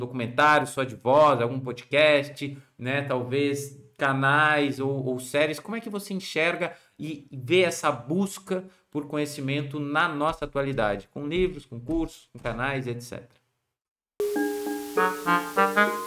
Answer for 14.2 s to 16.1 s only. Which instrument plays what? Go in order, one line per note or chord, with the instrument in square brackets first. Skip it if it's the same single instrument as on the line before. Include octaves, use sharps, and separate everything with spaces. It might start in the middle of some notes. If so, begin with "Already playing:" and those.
Already playing: [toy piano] G#4
D4
D4
[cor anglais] F#3 [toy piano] A4
[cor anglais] F3 [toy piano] D4
[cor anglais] G3 [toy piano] A#4
[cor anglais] G#3
[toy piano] F#4